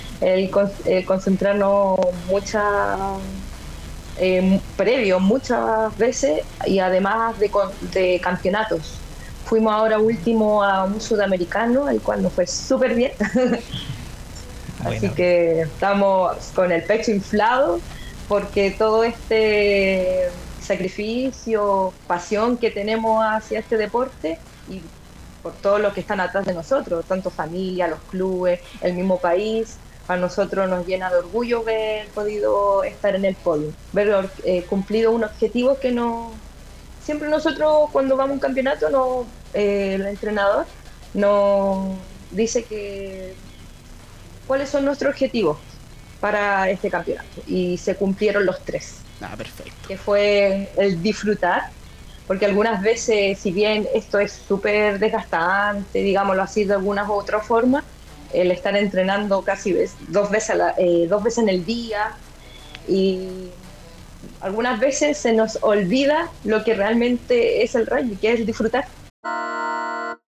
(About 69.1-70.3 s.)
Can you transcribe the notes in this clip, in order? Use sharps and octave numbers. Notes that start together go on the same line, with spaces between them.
A#3 D#4 F4 A#4 E5 F#6